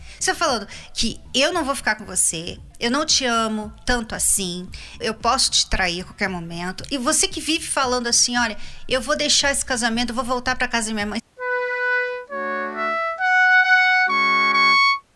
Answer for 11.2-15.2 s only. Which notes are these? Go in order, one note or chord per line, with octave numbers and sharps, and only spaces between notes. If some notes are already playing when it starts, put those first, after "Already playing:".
B4
A3 D4 F#4 C#5
E5
F#5
F#5
G#3 C#4 F#4 C#6
C#6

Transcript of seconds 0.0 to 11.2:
Você falando que eu não vou ficar com você, eu não te amo tanto assim, eu posso te trair a qualquer momento. E você que vive falando assim, olha, eu vou deixar esse casamento, eu vou voltar para casa da minha mãe.